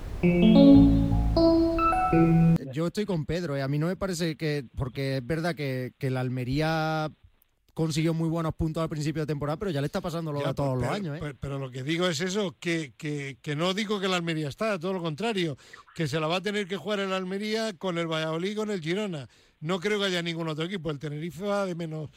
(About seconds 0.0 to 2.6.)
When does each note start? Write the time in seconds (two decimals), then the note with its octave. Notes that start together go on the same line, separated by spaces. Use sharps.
0.23 F3
0.42 A3
0.55 C#4
0.74 A1
1.11 A1
1.36 E4
1.78 E6
1.92 F#5
2.13 E3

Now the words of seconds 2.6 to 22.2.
yo estoy con Pedro. y A mí no me parece que. Porque es verdad que, que la Almería consiguió muy buenos puntos al principio de temporada, pero ya le está pasando lo Ya, de todos pero, los años. ¿eh? pero- pero lo que digo es eso, que, que, que no digo que la Almería está, todo lo contrario, que se la va a tener que jugar el Almería con el Valladolid y con el Girona. No creo que haya ningún otro equipo, el Tenerife va de menos,